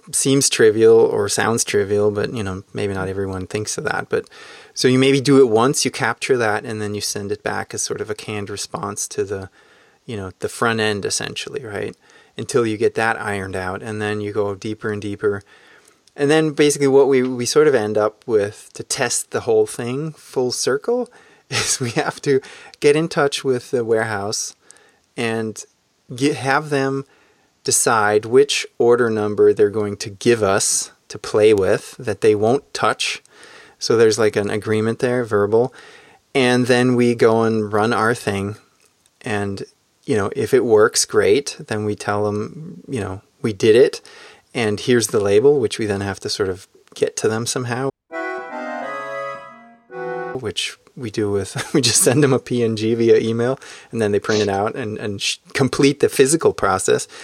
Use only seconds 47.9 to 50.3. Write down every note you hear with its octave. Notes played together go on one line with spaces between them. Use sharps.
E4 F#4 B4 E5 G5
B3 C4 D4 C5 D#5 F5
C#3 C#5 E5 B5 D#6
A#3
E3 F3 C4 F#4 B4